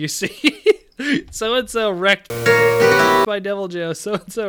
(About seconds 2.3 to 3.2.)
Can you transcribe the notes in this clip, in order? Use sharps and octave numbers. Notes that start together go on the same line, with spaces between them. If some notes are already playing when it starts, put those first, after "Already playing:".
Already playing: A#2
A#3 A#4 C#5
B3 G4 B4
F#4
E4 G4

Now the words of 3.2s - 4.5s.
by Deviljho. So and so